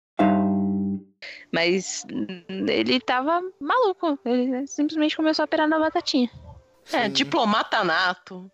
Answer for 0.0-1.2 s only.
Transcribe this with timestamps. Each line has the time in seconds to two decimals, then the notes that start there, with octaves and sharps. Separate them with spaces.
0.19 G2 D#4 C5 E5 F5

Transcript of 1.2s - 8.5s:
mas ele tava maluco. Ele simplesmente começou a operar na batatinha. É, sim. diplomata nato.